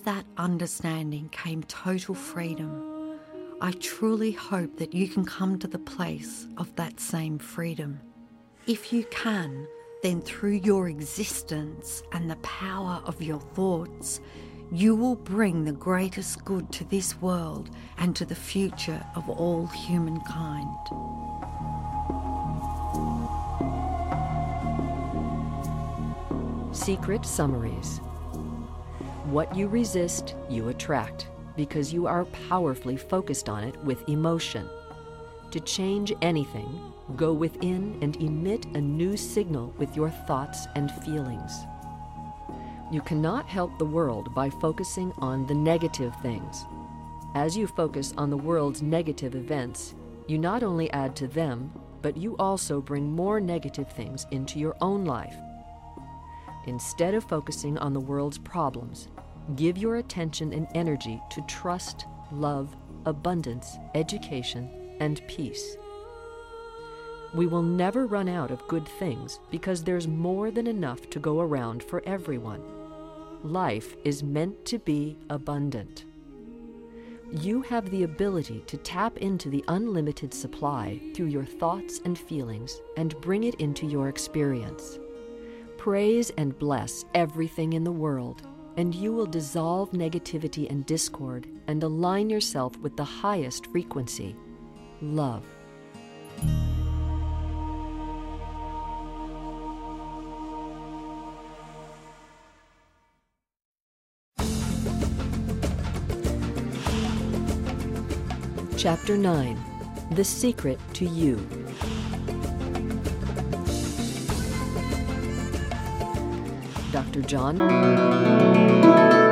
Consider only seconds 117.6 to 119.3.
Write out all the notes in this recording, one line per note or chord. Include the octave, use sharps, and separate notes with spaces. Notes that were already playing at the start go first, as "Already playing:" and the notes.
Already playing: F#3 E4
B2
B2
B2
B2
A3
F#3
A3
B2
E4
A4
A4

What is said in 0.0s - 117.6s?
that understanding came total freedom. I truly hope that you can come to the place of that same freedom. If you can, then through your existence and the power of your thoughts, you will bring the greatest good to this world and to the future of all humankind. Secret Summaries What you resist, you attract, because you are powerfully focused on it with emotion. To change anything, go within and emit a new signal with your thoughts and feelings. You cannot help the world by focusing on the negative things. As you focus on the world's negative events, you not only add to them, but you also bring more negative things into your own life. Instead of focusing on the world's problems, give your attention and energy to trust, love, abundance, education, and peace. We will never run out of good things because there's more than enough to go around for everyone. Life is meant to be abundant. You have the ability to tap into the unlimited supply through your thoughts and feelings and bring it into your experience. Praise and bless everything in the world, and you will dissolve negativity and discord and align yourself with the highest frequency love. Chapter 9 The Secret to You. Dr. John